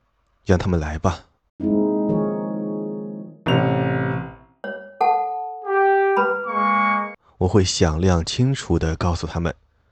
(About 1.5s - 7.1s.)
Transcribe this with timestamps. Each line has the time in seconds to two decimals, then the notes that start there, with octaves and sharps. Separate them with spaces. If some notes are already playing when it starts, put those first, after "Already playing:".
1.60 G#3 A#3 C4 D#4 E4
2.09 D#3 F3 G#3 G#4 A#4 C#5
3.46 A1 C3 F7
4.64 C#5
5.01 A4 F#5 A5
5.65 G4
6.17 B4 A#5 B5
6.46 G#3 A#3 C#6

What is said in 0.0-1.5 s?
：“让他们来吧，